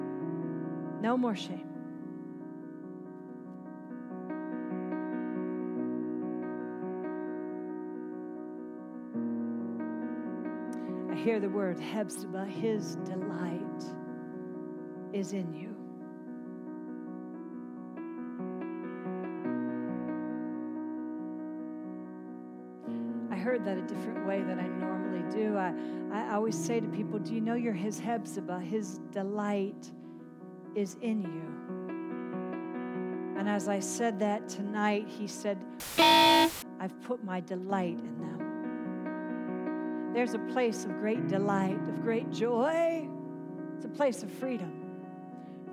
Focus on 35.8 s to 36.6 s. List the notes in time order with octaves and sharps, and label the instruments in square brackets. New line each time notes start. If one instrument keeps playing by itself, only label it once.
[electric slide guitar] E4 A#5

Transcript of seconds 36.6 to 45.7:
I've put my delight in them. There's a place of great delight, of great joy. It's a place of freedom.